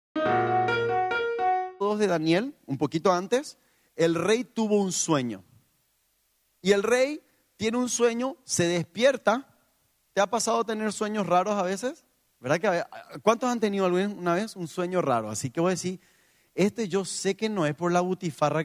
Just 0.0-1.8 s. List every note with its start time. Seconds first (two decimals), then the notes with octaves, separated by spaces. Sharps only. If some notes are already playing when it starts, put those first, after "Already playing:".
0.16 D#4
0.25 A#2 G#3 F#4
0.47 F#4
0.68 A#4
0.89 F#4
1.11 A#4
1.39 F#4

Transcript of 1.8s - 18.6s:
2 de Daniel, un poquito antes, el rey tuvo un sueño. Y el rey tiene un sueño, se despierta. ¿Te ha pasado tener sueños raros a veces? ¿Verdad que ¿Cuántos han tenido alguna vez un sueño raro? Así que voy a decir, este yo sé que no es por la butifarra